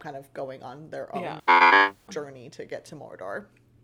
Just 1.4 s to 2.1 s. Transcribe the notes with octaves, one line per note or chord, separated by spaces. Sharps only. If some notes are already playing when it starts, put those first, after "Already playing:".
F2
F2
G2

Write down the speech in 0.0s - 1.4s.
kind of going on their own Yeah.